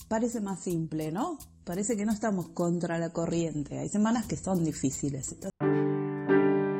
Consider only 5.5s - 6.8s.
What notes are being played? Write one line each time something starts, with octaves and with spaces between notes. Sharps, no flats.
D3 G3 D4 G4
D3 G3 D4 G4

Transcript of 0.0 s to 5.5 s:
parece más simple, ¿no? Parece que no estamos contra la corriente. Hay semanas que son difíciles. Esta